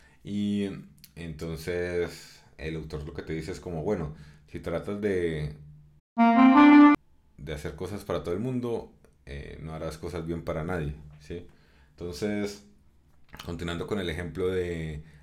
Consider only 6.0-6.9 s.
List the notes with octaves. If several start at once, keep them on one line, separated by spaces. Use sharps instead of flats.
A#3
C4
D4
D4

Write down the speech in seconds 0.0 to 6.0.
y entonces el autor lo que te dice es como, bueno, si tratas de,